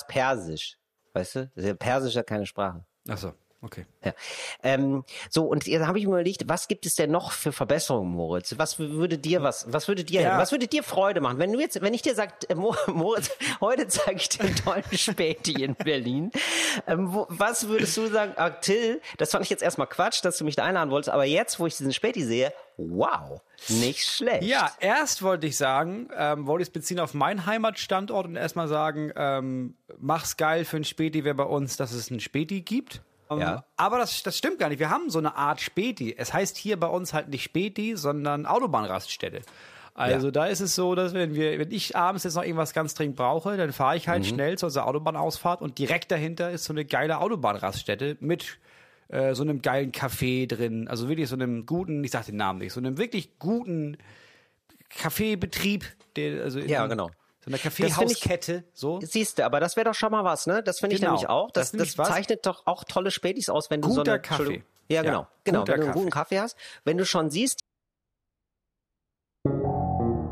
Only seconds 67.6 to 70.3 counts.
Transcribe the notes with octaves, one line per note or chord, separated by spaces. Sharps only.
C#3
F1
A#2
D#2